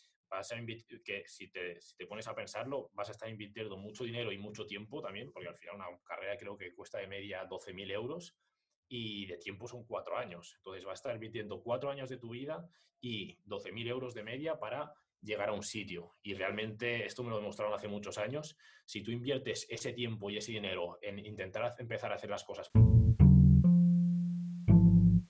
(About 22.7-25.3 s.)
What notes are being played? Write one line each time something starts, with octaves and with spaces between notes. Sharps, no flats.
E1 A#1 A2
D#2 C#3 F#3
F3
G#1 E3 F3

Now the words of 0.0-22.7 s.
vas a que si te, si te, pones a pensarlo, vas a estar invirtiendo mucho dinero y mucho tiempo también, porque al final una carrera creo que cuesta de media 12.000 euros y de tiempo son cuatro años. Entonces vas a estar invirtiendo cuatro años de tu vida y 12.000 euros de media para llegar a un sitio. Y realmente esto me lo demostraron hace muchos años. Si tú inviertes ese tiempo y ese dinero en intentar empezar a hacer las cosas